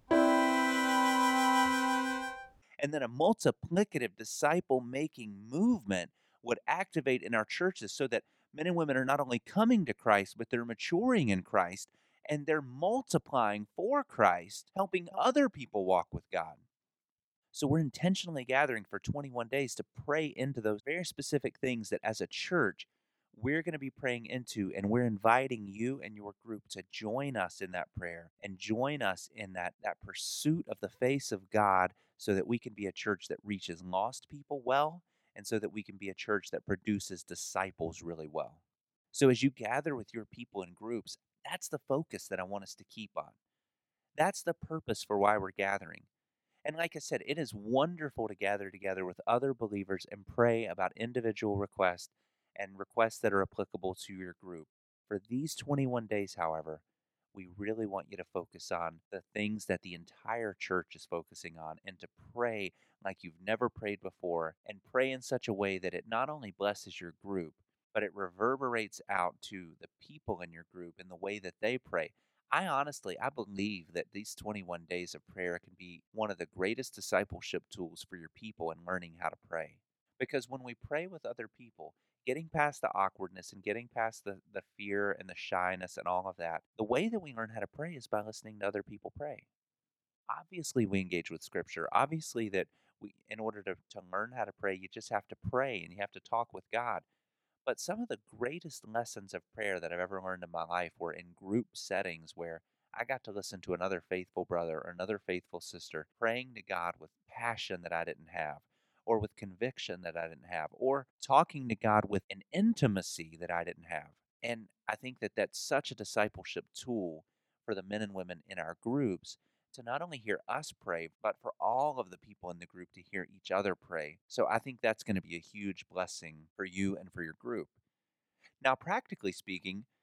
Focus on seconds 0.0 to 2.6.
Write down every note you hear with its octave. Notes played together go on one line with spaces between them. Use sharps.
C4 E4 B4 C5 D5 G5 B5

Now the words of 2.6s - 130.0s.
and then a multiplicative disciple making movement would activate in our churches so that men and women are not only coming to Christ, but they're maturing in Christ and they're multiplying for Christ, helping other people walk with God. So we're intentionally gathering for 21 days to pray into those very specific things that as a church we're going to be praying into and we're inviting you and your group to join us in that prayer and join us in that that pursuit of the face of God so that we can be a church that reaches lost people well and so that we can be a church that produces disciples really well. So as you gather with your people in groups, that's the focus that I want us to keep on. That's the purpose for why we're gathering. And like I said, it is wonderful to gather together with other believers and pray about individual requests and requests that are applicable to your group. For these 21 days, however, we really want you to focus on the things that the entire church is focusing on and to pray like you've never prayed before and pray in such a way that it not only blesses your group, but it reverberates out to the people in your group in the way that they pray. I honestly, I believe that these 21 days of prayer can be one of the greatest discipleship tools for your people in learning how to pray. Because when we pray with other people, getting past the awkwardness and getting past the, the fear and the shyness and all of that, the way that we learn how to pray is by listening to other people pray. Obviously, we engage with scripture. Obviously, that we, in order to, to learn how to pray, you just have to pray and you have to talk with God. But some of the greatest lessons of prayer that I've ever learned in my life were in group settings where I got to listen to another faithful brother or another faithful sister praying to God with passion that I didn't have, or with conviction that I didn't have, or talking to God with an intimacy that I didn't have. And I think that that's such a discipleship tool for the men and women in our groups to not only hear us pray, but for all of the people in the group to hear each other pray. So I think that's going to be a huge blessing for you and for your group. Now, practically speaking,